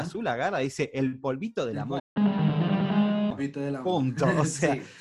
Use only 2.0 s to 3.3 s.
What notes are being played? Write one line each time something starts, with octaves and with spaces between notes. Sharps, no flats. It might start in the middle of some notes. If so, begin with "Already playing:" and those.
G#3
G3
D#3
D3
F3
G3
G3
G#3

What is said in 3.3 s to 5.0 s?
polvito del amor. Punto. O sea, Sí.